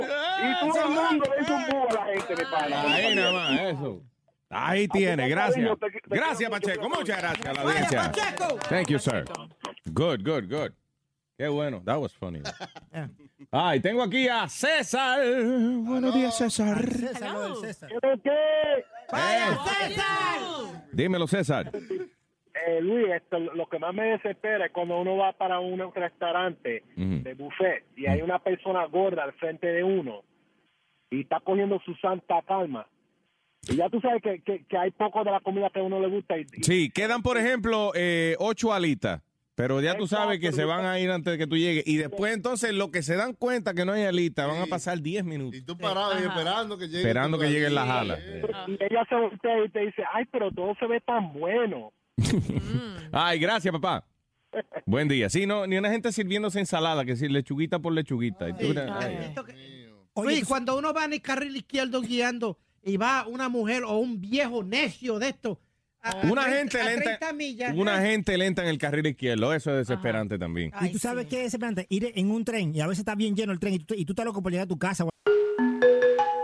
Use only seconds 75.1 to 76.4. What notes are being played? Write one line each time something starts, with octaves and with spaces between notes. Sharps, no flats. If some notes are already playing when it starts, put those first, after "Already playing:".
G#4
B3
B4
B4
G#5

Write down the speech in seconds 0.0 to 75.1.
todo el mundo le hizo un a la gente, me para. Ahí nada más, eso. Ahí tiene, gracias. Gracias, Pacheco. Muchas gracias a la audiencia. Thank you, sir. Good, good, good. Qué bueno. That was funny. Ay, tengo aquí a César. Buenos días, César. ¡Vaya, César! Dímelo, César. Eh, Luis, esto, lo que más me desespera es cuando uno va para un restaurante de buffet y hay una persona gorda al frente de uno y está cogiendo su santa calma. Y ya tú sabes que, que, que hay poco de la comida que a uno le gusta. Y, y- Sí, quedan, por ejemplo, eh, ocho alitas. Pero ya tú sabes que se van a ir antes de que tú llegues. Y después, entonces, lo que se dan cuenta que no hay alitas, van a pasar 10 minutos. Y tú parado ahí esperando que llegue. Esperando que lleguen las comida. alas. y ella se voltea y te dice, ay, pero todo se ve tan bueno. Ay, gracias, papá. Buen día. Sí, no, ni una gente sirviéndose ensalada, que decir lechuguita por lechuguita. Y tú- ay. Oye, cuando uno va en el carril izquierdo guiando y va una mujer o un viejo necio de esto. a- Una a gente 30 lenta, millas, una ¿eh? gente lenta en el carril izquierdo, eso es desesperante también. y tú sabes qué es desesperante, ir en un tren y a veces está bien lleno el tren y tú, y tú estás loco por llegar a tu casa o